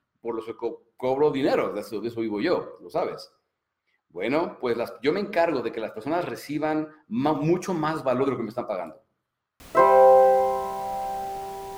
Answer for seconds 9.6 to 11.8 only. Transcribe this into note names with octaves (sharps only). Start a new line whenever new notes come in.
G3 C5 E5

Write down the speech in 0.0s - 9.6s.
por los que cobro dinero, de eso, vivo yo, lo sabes. Bueno, pues las, yo me encargo de que las personas reciban mucho más valor de lo que me están pagando.